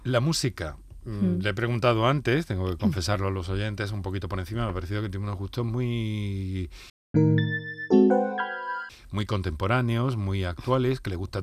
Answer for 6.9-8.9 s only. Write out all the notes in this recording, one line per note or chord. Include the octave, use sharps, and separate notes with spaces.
A2 D#3 D#4 A#4
A6
G#3 C4 F#4 A4
B4 C5 F#5 G5
B5 F6 G6 G#6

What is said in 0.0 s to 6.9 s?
la música. Mm, Mm. Le he preguntado antes, tengo que confesarlo a los oyentes un poquito por encima, me ha parecido que tiene unos gustos muy,